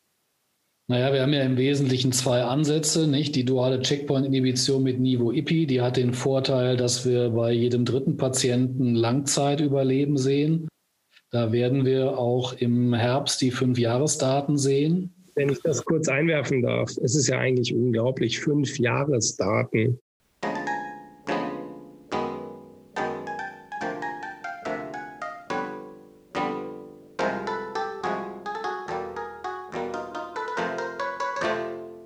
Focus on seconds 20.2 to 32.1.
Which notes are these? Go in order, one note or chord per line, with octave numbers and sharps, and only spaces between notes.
D2 C#3 F3 G#3 B3 A#5
A5
G#5 A#5
D2 C#3 F3 G#3 B3
F#2 D#3 G#3 B3
F#2 D#3 G#3 B3 G5 A5
G#5
G5 A5
G#5
D2 C3 F3 A#3 G5 A5
G#5 A#5
G5 A5
F5 G5
D2 C3 F3 A#3 E5 F#5
F#5 G#5
D#5 F5
F2 D3 G3 B3 B4 C#5
F2 D3 G3 B3
C2 C3 F3 G#3 A#4 C5
A4 B4
G4 A4
C2 C3 F3 G#3 F#4 G#4
G#4
A4
F#4 G#4
E2 B2 G3 A#3 G4 A4
G#4 A#4
F#4 G#4
E2 B2 G3 A#3
D#4 F4
D#4 F4
A4 B4
B4
F2 C3 F3 A3 A#4 C5
A#4 C5
B4 C#5
B4 C#5
C#5
F2 C3 F3 A3 C5 D5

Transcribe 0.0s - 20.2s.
Naja, wir haben ja im Wesentlichen zwei Ansätze, nicht? Die duale Checkpoint-Inhibition mit Nivo-IPI, die hat den Vorteil, dass wir bei jedem dritten Patienten Langzeitüberleben sehen. Da werden wir auch im Herbst die Fünf-Jahresdaten sehen. Wenn ich das kurz einwerfen darf, es ist ja eigentlich unglaublich, fünf Jahresdaten